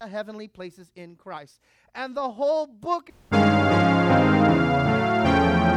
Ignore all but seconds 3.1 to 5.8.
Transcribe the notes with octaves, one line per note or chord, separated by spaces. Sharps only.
G2 D#3 G#3 C#4 F5
G#2 F3 G#3 C#4 F5
G2 D#3 G#3 C4 D#4
E2 C#3 E3
A2 F#3 A3
E2 C#3 F3 A3 C#4 G5